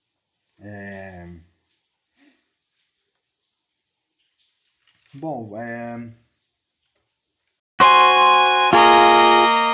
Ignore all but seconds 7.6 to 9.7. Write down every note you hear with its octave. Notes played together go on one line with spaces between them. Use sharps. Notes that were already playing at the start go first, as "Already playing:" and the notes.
F#4 C5 G#5 C6
A#3 F4 G#4 D#5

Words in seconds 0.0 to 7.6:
É... Bom, é...